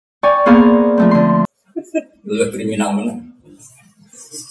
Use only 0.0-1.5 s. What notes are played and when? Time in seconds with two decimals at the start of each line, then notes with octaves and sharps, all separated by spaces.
0.23 D5 G5 G#5 C#6
0.46 A#3 B3 G#4 C5 D5 F5
0.98 F3 A3 C4
1.11 D3 C6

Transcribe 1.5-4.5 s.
Lu kriminal mana?